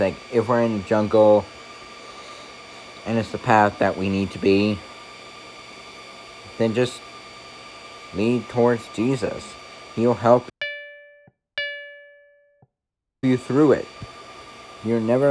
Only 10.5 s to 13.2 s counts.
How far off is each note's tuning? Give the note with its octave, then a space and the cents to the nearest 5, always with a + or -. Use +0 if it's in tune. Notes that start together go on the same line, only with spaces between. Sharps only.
D5 -20
D5 -35